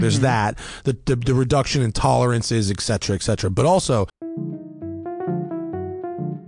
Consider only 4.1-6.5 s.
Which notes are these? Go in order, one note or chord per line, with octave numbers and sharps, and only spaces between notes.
E4
D3 F3 G#3
D#4
F#2 E4
F4
F#4
D3 F3 G#3 F4
E4
F#2 F#4
F4
D3 F3 G#3